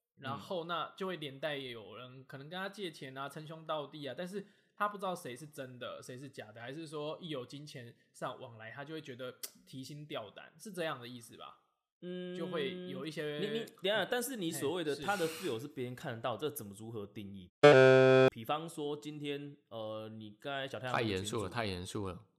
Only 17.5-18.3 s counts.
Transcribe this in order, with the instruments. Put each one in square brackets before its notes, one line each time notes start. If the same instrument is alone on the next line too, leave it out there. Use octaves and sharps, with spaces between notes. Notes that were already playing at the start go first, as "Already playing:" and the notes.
[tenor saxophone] D3
C3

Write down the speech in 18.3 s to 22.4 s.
比方说今天呃，你刚才小太阳太严肃了，太严肃了。